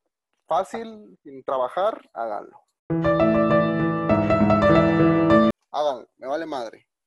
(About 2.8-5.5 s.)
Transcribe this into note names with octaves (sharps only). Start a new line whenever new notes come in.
E3
D5
A2 E5
D5
E3 D5
E3
G#2 E5
E5
G#2
E5
D5
E3
E5
E3
A2 D5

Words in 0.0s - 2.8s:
fácil, sin trabajar, háganlo.